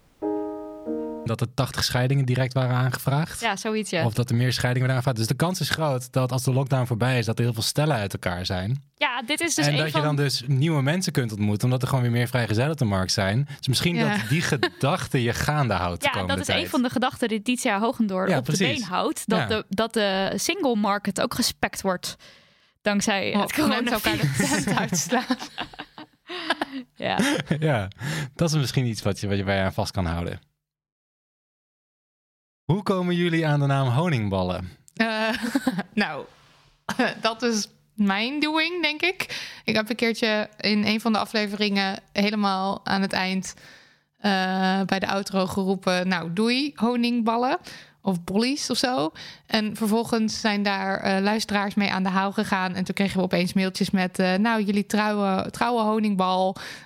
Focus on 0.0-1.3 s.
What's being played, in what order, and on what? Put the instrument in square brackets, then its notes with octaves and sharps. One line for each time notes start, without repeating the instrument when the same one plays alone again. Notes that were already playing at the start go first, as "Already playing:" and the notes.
[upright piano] D#4 G#4
A#3 D#4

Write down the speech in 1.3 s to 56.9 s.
dat er 80 scheidingen direct waren aangevraagd. Ja, zoiets ja. Of dat er meer scheidingen werden aangevraagd. Dus de kans is groot dat als de lockdown voorbij is... dat er heel veel stellen uit elkaar zijn. Ja, dit is dus en een dat van... je dan dus nieuwe mensen kunt ontmoeten... omdat er gewoon weer meer vrijgezellen op de markt zijn. Dus misschien Ja. dat die gedachte je gaande houdt de Ja, dat is tijd. een van de gedachten die Titia Hoogendoor Ja, op de been houdt. Dat, Ja. de, dat de single market ook gespekt wordt. Dankzij het Oh, mensen elkaar de tent uitslaan. Ja. ja, dat is misschien iets wat je, wat je bij je aan vast kan houden. Hoe komen jullie aan de naam honingballen? Eh, nou, dat is mijn doing, denk ik. Ik heb een keertje in een van de afleveringen helemaal aan het eind eh, bij de outro geroepen: Nou, doei, honingballen. Of bollies of zo. En vervolgens zijn daar eh, luisteraars mee aan de haal gegaan. En toen kregen we opeens mailtjes met... eh, nou, jullie trouwe, trouwe honingbal,